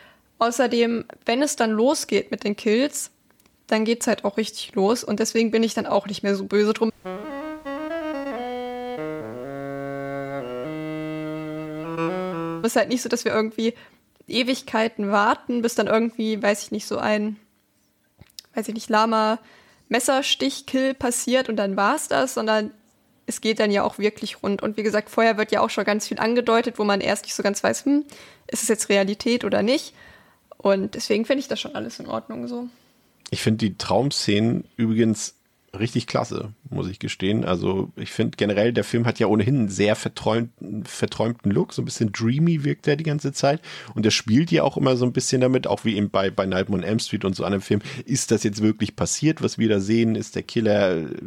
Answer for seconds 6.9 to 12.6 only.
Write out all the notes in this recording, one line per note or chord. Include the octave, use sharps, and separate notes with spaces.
F#3
G#3
D#4
C#4
D#4
C#4
D#4
E4
D#4
C#4
C#4
A3
B3
D#3
A2
B2
C#3
B2
D#3
E3
E3
F#3
E3